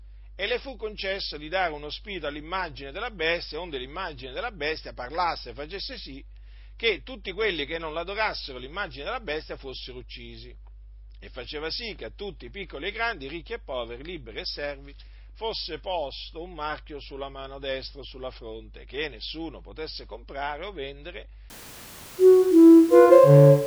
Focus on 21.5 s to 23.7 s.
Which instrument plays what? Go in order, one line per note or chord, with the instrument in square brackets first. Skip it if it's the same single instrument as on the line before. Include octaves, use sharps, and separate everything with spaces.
[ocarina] F#4
E4
[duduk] F4 [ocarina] B4
[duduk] C5 [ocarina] C#5
[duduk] D3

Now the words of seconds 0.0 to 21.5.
e le fu concesso di dare uno spirito all'immagine della bestia, onde l'immagine della bestia parlasse e facesse sì che tutti quelli che non l'adorassero l'immagine della bestia fossero uccisi. E faceva sì che a tutti, piccoli e grandi, ricchi e poveri, liberi e servi, fosse posto un marchio sulla mano destra o sulla fronte, che nessuno potesse comprare o vendere,